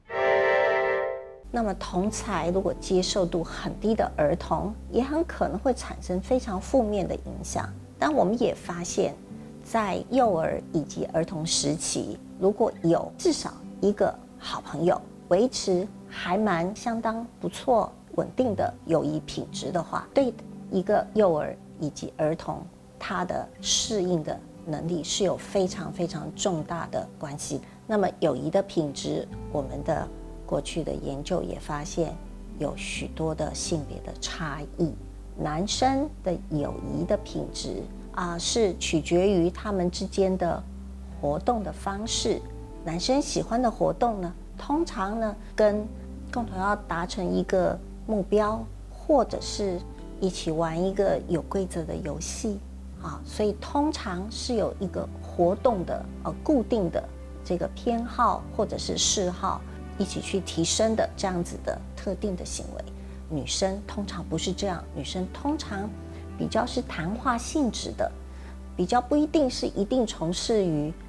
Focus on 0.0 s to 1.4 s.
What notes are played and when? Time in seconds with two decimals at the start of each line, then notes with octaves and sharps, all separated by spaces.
0.11 G4 A4 A#4 C5 D5 E5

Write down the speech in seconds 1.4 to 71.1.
那么，同才如果接受度很低的儿童，也很可能会产生非常负面的影响。但我们也发现，在幼儿以及儿童时期，如果有至少一个好朋友，维持还蛮相当不错、稳定的友谊品质的话，对一个幼儿以及儿童。他的适应的能力是有非常非常重大的关系。那么友谊的品质，我们的过去的研究也发现有许多的性别的差异。男生的友谊的品质啊，是取决于他们之间的活动的方式。男生喜欢的活动呢，通常呢跟共同要达成一个目标，或者是一起玩一个有规则的游戏。啊，所以通常是有一个活动的呃固定的这个偏好或者是嗜好一起去提升的这样子的特定的行为。女生通常不是这样，女生通常比较是谈话性质的，比较不一定是一定从事于